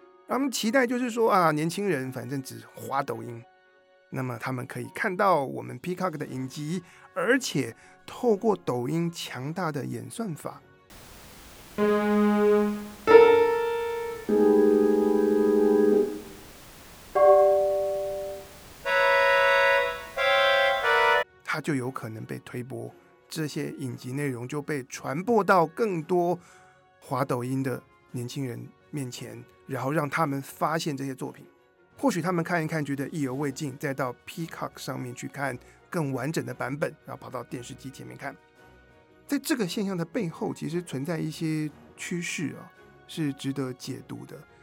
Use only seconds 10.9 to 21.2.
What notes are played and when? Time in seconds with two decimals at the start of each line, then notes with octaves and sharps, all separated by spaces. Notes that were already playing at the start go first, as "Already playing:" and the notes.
11.78 G#3
13.07 A4 A#4
14.29 G#3 A3 B3 D#4 G4 G#4
17.15 G4 D5 F#5 C#6
18.86 B4 C#5 E5 A#5
20.17 C5 C#5 E5 F5 G5
20.83 A#4 B4 D5 E5 F#5